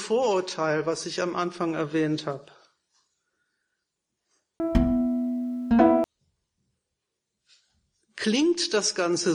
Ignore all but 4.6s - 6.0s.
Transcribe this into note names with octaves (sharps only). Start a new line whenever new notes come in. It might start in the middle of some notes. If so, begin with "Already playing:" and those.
Already playing: E4
B3
A#3
B3 E4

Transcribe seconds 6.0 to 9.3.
klingt das Ganze